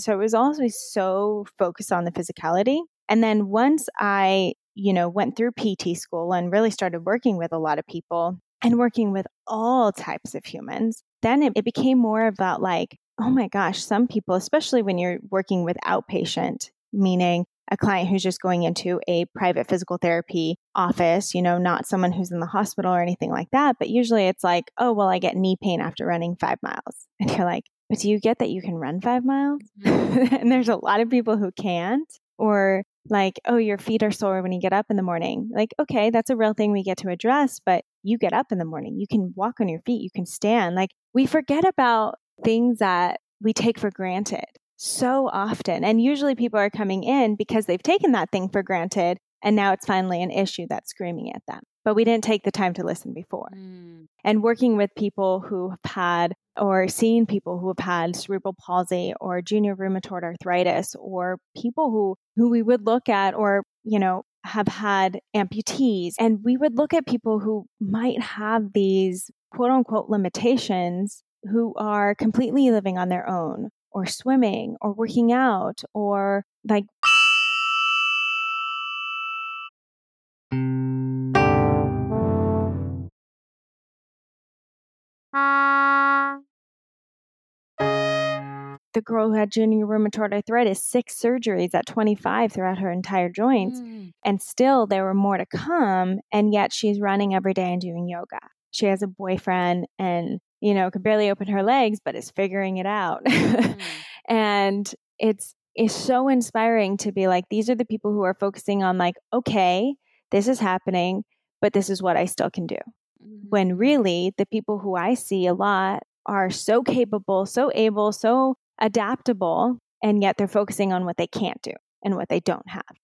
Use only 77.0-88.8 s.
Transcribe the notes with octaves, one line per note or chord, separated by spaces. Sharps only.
D6 E6 E7 F#7
C3
D#2 G#2 B2 D3 G4
F#2 D3 E3 A3
C#4
C#3 G#4 D#5 G#5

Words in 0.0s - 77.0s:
So it was always so focused on the physicality. And then once I, you know, went through PT school and really started working with a lot of people and working with all types of humans, then it, it became more about like, oh my gosh, some people, especially when you're working with outpatient, meaning a client who's just going into a private physical therapy office, you know, not someone who's in the hospital or anything like that. But usually it's like, oh, well, I get knee pain after running five miles. And you're like, but do you get that you can run five miles? Mm-hmm. and there's a lot of people who can't. Or like, oh, your feet are sore when you get up in the morning. Like, okay, that's a real thing we get to address, but you get up in the morning. You can walk on your feet. You can stand. Like, we forget about things that we take for granted so often. And usually people are coming in because they've taken that thing for granted and now it's finally an issue that's screaming at them. But we didn't take the time to listen before. Mm. And working with people who have had or seeing people who have had cerebral palsy or junior rheumatoid arthritis or people who who we would look at or, you know, have had amputees and we would look at people who might have these quote unquote limitations who are completely living on their own or swimming or working out or like